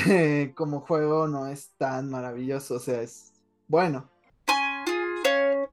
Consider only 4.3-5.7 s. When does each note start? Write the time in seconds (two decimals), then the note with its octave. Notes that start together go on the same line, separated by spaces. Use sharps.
4.48 C#4 G#5 C6
4.87 F4 G#4
5.24 C#4 C#5 F5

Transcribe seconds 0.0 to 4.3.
como juego no es tan maravilloso, o sea, es bueno,